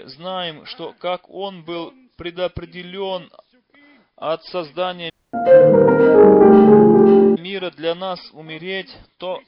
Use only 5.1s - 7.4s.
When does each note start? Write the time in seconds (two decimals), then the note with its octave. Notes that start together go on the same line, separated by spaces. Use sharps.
5.33 A#3 F5
5.46 C5
5.51 D#3
5.60 B4
5.69 G3 A#4
5.87 C4 A#4
6.05 D#4
6.14 G#4
6.23 G3
6.41 A3 G4
6.59 D3
6.67 G#4
6.76 F3
6.94 A3 G4
7.12 D4 G4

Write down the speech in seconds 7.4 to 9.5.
мира для нас умереть, то